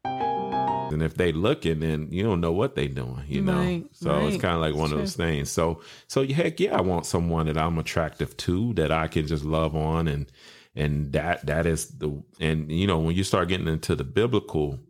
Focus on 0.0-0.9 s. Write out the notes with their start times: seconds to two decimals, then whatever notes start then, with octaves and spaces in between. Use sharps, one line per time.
0.04 C3 G5
0.20 A#3 G#5
0.37 G3
0.52 C3 G#5
0.67 C3 A#5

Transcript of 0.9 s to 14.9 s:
And if they looking, then you don't know what they're doing, you know. Right, so it's kind of like one of those things. So so heck yeah, I want someone that I'm attractive to that I can just love on and and that that is the and you know when you start getting into the biblical